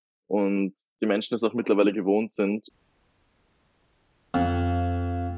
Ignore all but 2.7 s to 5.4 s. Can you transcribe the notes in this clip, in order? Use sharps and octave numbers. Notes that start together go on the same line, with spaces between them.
F2